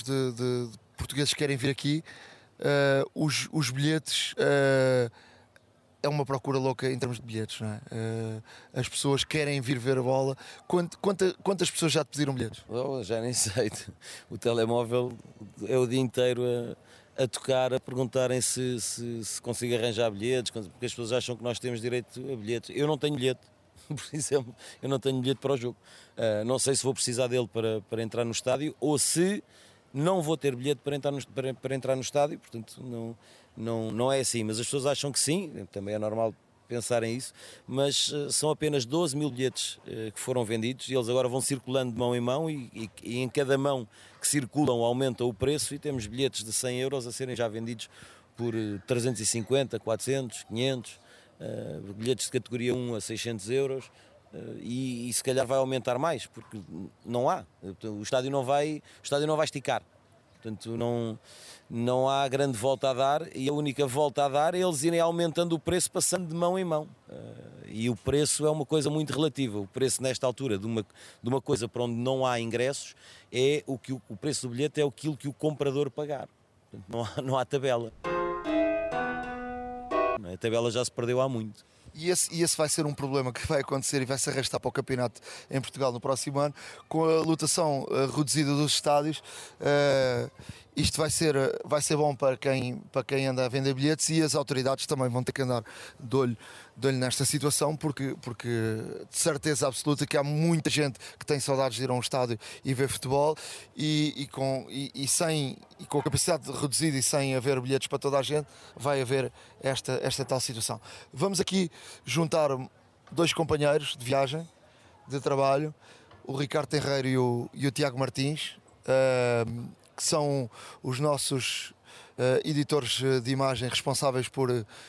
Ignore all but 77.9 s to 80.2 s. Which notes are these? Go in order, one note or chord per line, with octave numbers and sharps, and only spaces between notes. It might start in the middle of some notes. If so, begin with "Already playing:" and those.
F3 A#3 F4 G#4 C5
D#4 E4 G#4 A4 E5
C3 E3 B3
B3
F#4 G4 B4 D#5 E5